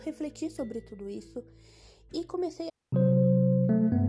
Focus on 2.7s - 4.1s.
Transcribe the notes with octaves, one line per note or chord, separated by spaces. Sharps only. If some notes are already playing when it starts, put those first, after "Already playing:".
C3 F#3 C5
A3
G2 B3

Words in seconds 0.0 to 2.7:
refleti sobre tudo isso e comecei